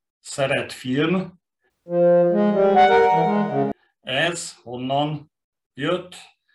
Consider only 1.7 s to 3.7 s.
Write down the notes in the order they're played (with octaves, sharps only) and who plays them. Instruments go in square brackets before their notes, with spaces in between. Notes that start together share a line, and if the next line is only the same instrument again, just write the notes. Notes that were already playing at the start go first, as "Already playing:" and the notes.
[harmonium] F3
G#3
G3
F#5
A#4
E3
G#3
C#3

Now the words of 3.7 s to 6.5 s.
ez honnan jött,